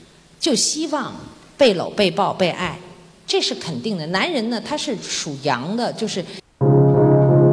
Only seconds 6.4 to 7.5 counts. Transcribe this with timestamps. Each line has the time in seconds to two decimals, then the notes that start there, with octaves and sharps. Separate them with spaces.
6.61 C#3 F3 G#3 D#4
6.94 C#3 F3 G#3 D#4
7.28 C#3 F3 G#3 D#4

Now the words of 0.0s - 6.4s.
就希望被搂、被抱、被爱，这是肯定的。男人呢，他是属阳的，就是